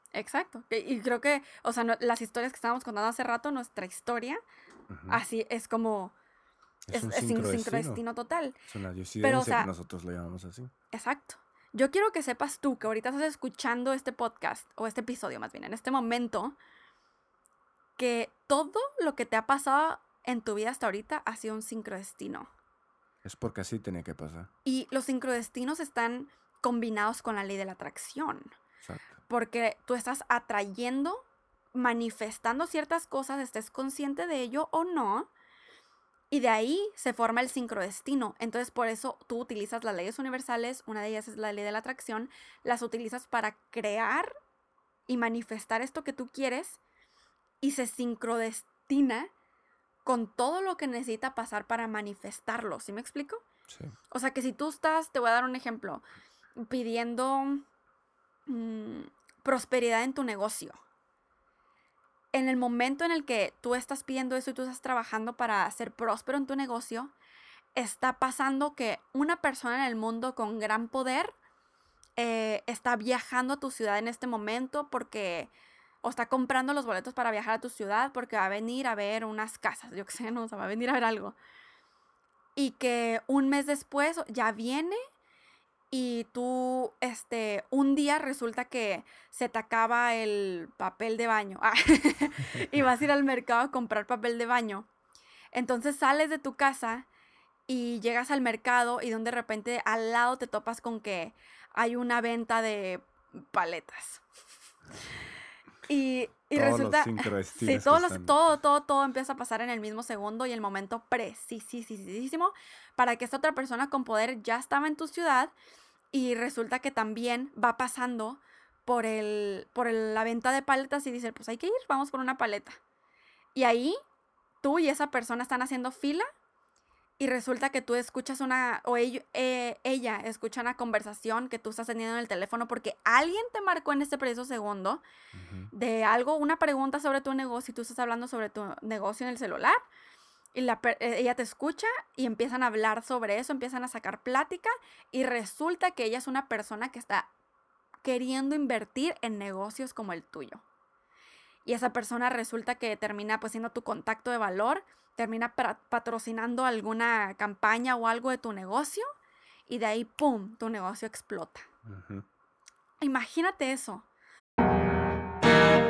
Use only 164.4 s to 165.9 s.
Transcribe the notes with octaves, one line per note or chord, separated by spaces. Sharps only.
D#1 B1 E2
D#1 D#3 E3 A#3 D#4